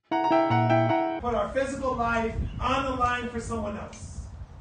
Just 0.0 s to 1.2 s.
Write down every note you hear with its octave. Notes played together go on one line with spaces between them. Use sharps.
E4 F#5 A#5
A#5
E4 E5 G5
A#2 F#5 A#5
E4 E5 G5
E4 F#5 A#5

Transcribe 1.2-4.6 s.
put our physical life on the line for someone else.